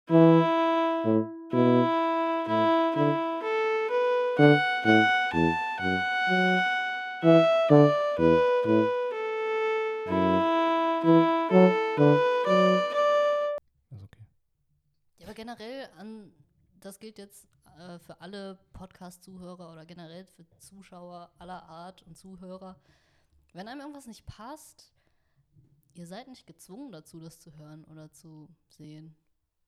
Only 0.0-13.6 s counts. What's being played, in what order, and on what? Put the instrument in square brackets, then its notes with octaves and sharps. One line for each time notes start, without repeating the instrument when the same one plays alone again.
[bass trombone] E3 [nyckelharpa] E4
[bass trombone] A2
[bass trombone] B2 [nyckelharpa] E4
[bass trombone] A2 [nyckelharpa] E4
[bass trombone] D3 [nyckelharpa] E4
[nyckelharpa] A4
B4
[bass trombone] D3 [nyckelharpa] F#5
[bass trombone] A2 [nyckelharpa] F#5
[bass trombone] E2 [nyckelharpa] A5
[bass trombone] F#2 [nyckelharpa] F#5
[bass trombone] F#3
[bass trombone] E3 [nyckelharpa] E5
[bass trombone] D3 [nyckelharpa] D5
[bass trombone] E2 [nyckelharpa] B4
[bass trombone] A2 [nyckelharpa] B4
[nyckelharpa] A4
[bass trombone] F#2 [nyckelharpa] E4
[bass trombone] E3 [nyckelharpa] E4
[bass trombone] F#3 [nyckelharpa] A4
[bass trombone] D3 [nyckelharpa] B4
[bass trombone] F#3 [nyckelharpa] D5
[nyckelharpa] D5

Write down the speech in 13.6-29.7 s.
Ist okay. Ja, aber generell, an, das gilt jetzt äh, für alle Podcast-Zuhörer oder generell für Zuschauer aller Art und Zuhörer. Wenn einem irgendwas nicht passt, ihr seid nicht gezwungen dazu, das zu hören oder zu sehen.